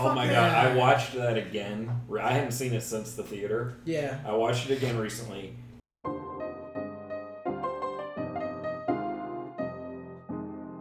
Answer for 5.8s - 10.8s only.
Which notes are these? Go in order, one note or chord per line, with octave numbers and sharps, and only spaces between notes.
F1 D#2 D3 F3 C4 C5 C6
D#5
G2 D3 G#3 C4 D#5
D#5
D2 D3 G3 C4 F4 F5
C5 C6
C5 C6
D5
G1 F2 C3 D#3 D#5
F5
D#5
D#5
D2 C3 D#3 G#3 F4 F5
F1 F2 C3 G3 D#5
F2 C3 D#3 G#3